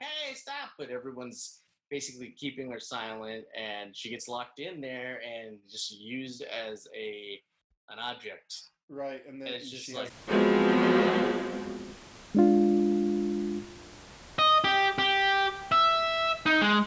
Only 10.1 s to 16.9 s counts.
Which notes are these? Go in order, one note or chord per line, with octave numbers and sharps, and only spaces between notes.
F3 F#3 G#3 B3 C4
G#3 D4 F4
D#5
G4
G4
E5
D#4
G#3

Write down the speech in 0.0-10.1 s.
"Hey, stop!" but everyone's basically keeping her silent, and she gets locked in there and just used as a an object. Right, and then And it's just she has